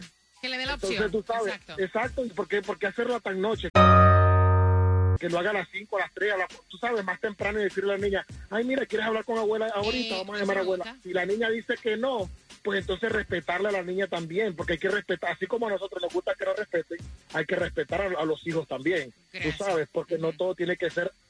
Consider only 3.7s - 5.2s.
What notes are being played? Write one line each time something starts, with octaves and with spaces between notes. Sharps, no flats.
F#2 D#5 D#6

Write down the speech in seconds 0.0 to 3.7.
opción. Que le dé la Entonces, opción. tú sabes, Exacto. exacto, ¿y por qué, por qué hacerlo tan noche?